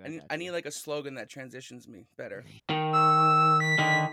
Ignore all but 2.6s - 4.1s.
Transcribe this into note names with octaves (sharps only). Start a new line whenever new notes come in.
D#3
E6
B6
D3 D#3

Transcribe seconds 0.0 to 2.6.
I, I need, got I need you. like a slogan that transitions me better.